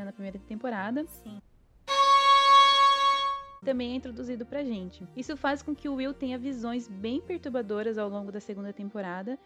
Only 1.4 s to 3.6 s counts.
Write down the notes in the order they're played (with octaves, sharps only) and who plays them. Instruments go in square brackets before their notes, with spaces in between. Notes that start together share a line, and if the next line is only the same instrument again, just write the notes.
[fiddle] C#5 C#6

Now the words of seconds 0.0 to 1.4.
Na primeira temporada. Sim.